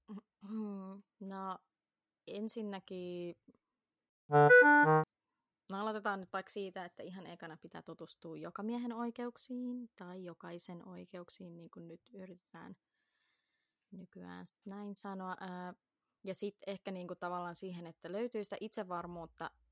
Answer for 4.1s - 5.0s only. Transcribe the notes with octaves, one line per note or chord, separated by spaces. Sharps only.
D3
B4
D4
D#3